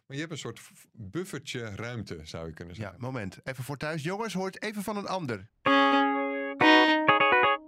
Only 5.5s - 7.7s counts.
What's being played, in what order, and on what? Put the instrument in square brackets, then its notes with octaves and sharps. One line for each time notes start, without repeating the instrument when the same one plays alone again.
[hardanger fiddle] C#4 [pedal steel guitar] G#4 C#5
[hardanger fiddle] D#4 [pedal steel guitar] F#4 B4
[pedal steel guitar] G#4 C#5
G#4 C#5
F#4 B4
G#4 C#5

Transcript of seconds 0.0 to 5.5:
Maar je hebt een soort buffertje ruimte, zou je kunnen Ja, zeggen. moment. Even voor thuis. Jongens, hoort even van een ander.